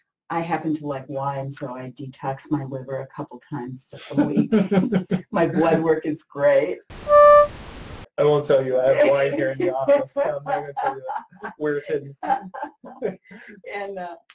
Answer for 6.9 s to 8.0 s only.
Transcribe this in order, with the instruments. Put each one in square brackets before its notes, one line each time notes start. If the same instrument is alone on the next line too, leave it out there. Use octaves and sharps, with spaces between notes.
[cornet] D5